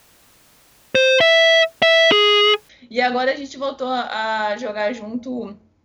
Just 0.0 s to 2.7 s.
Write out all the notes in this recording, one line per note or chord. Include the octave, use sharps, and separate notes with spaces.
C5
E5
E5
G#4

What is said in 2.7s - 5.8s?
E agora a gente voltou a jogar junto